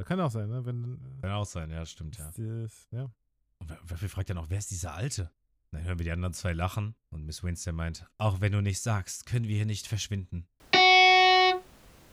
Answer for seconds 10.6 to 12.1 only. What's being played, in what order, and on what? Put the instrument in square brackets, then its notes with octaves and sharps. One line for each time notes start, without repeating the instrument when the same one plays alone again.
[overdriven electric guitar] F#4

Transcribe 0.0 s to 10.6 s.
Kann auch sein, ne? Wenn. Kann auch sein, ja, stimmt, ja. das ja. Und wer- wer fragt ja noch, wer ist dieser Alte? Dann hören wir die anderen zwei lachen und Miss Winster meint, auch wenn du nicht sagst, können wir hier nicht verschwinden.